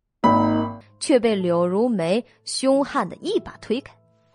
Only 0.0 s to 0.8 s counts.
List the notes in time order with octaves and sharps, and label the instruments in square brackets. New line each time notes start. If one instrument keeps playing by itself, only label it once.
[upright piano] G#1 D#3 [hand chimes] A#3 [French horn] D#4 [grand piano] B5